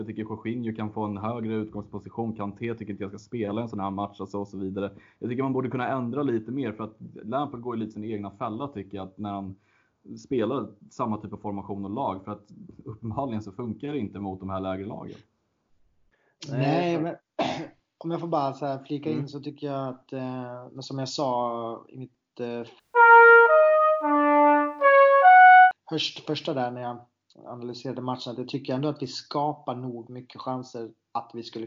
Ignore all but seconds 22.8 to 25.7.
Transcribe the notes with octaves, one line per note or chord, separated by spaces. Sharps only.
A#4
D#5
D4
C#5
F#5